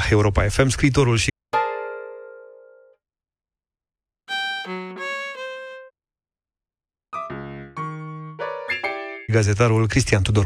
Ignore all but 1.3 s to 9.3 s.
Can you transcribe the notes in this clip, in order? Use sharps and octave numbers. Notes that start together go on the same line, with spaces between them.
G#4 A#4 C5 D5 A5
G5
F#3
C#5
C5
E5 D6 D#6
C#2
D#3 C#6
A#4 B4 C#5 D5
G#6 A6 C7 D7 E7 F7
E4 G4 D5 G5 C7 C#7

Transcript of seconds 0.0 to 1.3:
Europa FM, scritorul și